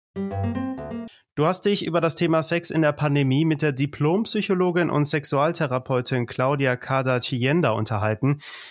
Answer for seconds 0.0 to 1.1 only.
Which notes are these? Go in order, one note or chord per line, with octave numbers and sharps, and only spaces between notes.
G3
G2
A#3
C4
D2
A#3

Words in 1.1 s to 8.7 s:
Du hast dich über das Thema Sex in der Pandemie mit der Diplompsychologin und Sexualtherapeutin Claudia Kada-Chienda unterhalten.